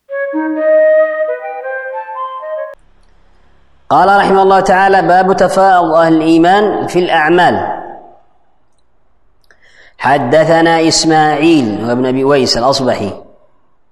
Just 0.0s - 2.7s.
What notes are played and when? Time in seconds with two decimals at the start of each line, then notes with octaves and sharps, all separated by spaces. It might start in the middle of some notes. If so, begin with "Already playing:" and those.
0.10 C#5
0.33 D#4
0.56 D#5
1.28 B4
1.42 G5
1.62 C5
1.94 A5
2.15 C6
2.41 D#5
2.57 C#5